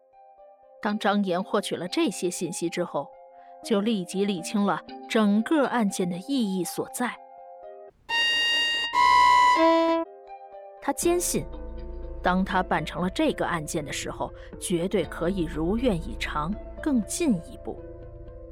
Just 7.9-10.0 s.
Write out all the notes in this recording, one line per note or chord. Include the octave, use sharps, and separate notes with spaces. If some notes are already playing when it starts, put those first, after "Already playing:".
A#5
B5 C6
E4